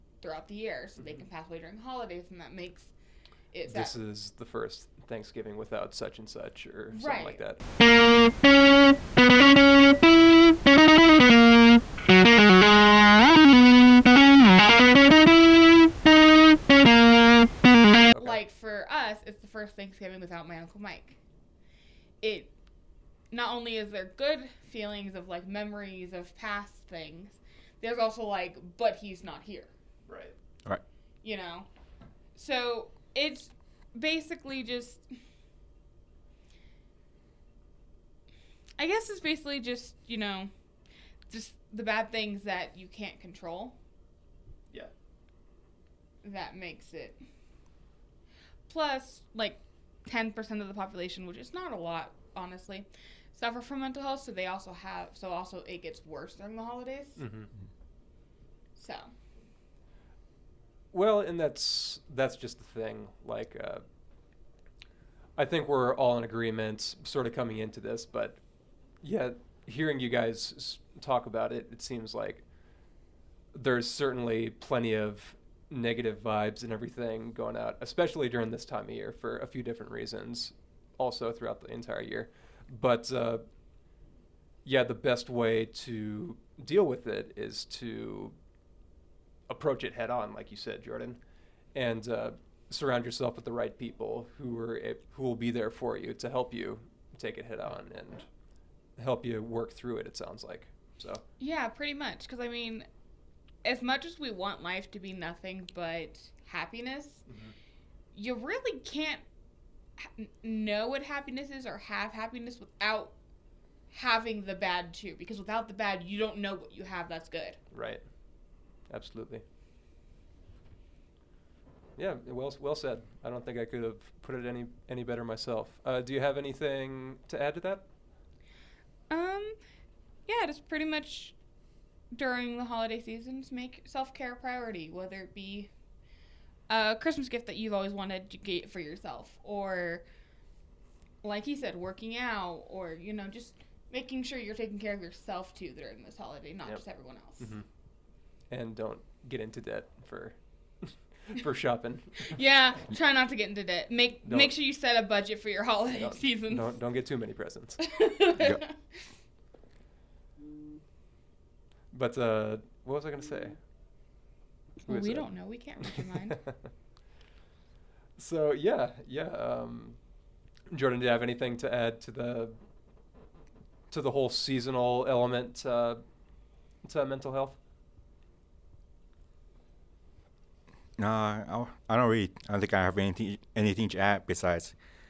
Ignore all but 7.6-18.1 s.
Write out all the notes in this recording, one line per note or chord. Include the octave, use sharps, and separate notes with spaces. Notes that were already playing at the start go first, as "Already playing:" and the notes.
A#3
C#4
B3
B3
C#4
C#4
E4
C#4
D#4
D#4
E4
D#4
B3
A#3
F#3
A#3
G#3
F#3
G#3
E4
D#4
C#4
B3
B3
C#4
F#3
G#3
A#3
B3
C#4
D#4
E4
D#4
C#4
A#3
B3
A#3
G#3
A#3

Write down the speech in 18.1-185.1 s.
Okay. like for us it's the first Thanksgiving without my uncle Mike it not only is there good feelings of like memories of past things there's also like but he's not here right. Right. you know so it's basically just i guess it's basically just you know just the bad things that you can't control Yeah. That makes it. Plus like 10% of the population which is not a lot honestly suffer from mental health so they also have so also it gets worse during the holidays. Hmm so. Well, and that's that's just the thing. Like, uh, I think we're all in agreement, sort of coming into this, but yeah, hearing you guys talk about it, it seems like there's certainly plenty of negative vibes and everything going out, especially during this time of year for a few different reasons, also throughout the entire year. But uh, yeah, the best way to deal with it is to approach it head on, like you said, Jordan, and uh, surround yourself with the right people who are who will be there for you to help you take it head on and help you work through it. It sounds like so. Yeah, pretty much. Because I mean, as much as we want life to be nothing but happiness, you really can't know what happiness is or have happiness without having the bad too. Because without the bad, you don't know what you have that's good. Right. Absolutely. Yeah, well, well said. I don't think I could have put it any any better myself. Uh, do you have anything to add to that? Um, yeah, just pretty much during the holiday seasons, make self care a priority, whether it be a Christmas gift that you've always wanted to get for yourself, or like he said, working out, or you know, just making sure you're taking care of yourself too during this holiday, not Yep. just everyone else. Mm-hmm. And don't get into debt for for shopping. Yeah, try not to get into debt. Make Don't- make sure you set a budget for your holiday Don't, don't don't get too many presents. Yep. But uh, what was I gonna say? Well, we it? don't know. We can't read your mind. so yeah, yeah. Um, Jordan, do you have anything to add to the to the whole seasonal element uh, to mental health? No, I, I don't really. I don't think I have anything anything to add besides